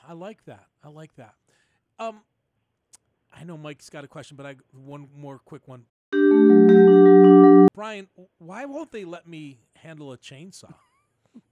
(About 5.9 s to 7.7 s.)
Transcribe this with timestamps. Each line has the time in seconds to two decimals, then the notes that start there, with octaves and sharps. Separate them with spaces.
6.12 D4 G4
6.31 A3
6.50 F#3
6.69 F#3 G4
6.88 D4
7.06 F#3
7.24 D4
7.44 F#3